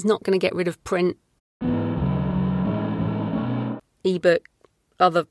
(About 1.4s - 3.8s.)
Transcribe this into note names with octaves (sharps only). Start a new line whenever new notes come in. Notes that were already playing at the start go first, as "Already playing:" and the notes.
G#2 E3 B3
D#2 C#3 F#3
D#2 C#3 F#3
A2 E3 G#3 C#4
A2 E3 G#3 C#4
B2 A3 C#4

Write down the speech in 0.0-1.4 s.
is not going to get rid of print,